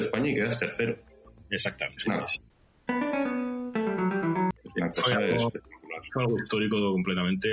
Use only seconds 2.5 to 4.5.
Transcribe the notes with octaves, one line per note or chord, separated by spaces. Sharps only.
B3
D4
C#4
B3
A3
G3
F#3
G3
E3
F#3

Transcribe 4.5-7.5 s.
una cosa fue, algo, espectacular. fue algo histórico completamente.